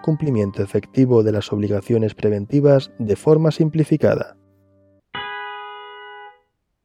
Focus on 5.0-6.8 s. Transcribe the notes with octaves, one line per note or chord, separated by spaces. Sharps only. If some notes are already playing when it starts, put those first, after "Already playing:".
G#4 B4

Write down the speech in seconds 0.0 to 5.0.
cumplimiento efectivo de las obligaciones preventivas de forma simplificada.